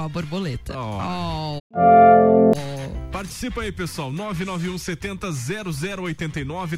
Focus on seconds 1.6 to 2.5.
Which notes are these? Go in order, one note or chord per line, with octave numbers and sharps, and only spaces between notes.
F2 C3 F3 A3 D5 F5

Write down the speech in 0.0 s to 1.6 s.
a borboleta. Oh.